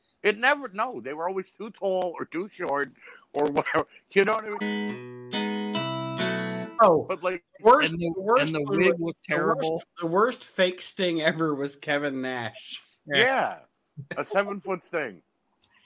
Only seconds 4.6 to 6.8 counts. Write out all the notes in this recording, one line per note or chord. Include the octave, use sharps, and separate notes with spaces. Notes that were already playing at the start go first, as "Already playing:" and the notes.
Already playing: G#3 B3 D#4
B2
G#3 B3 D#4
C2 E4
B2 F#3 A3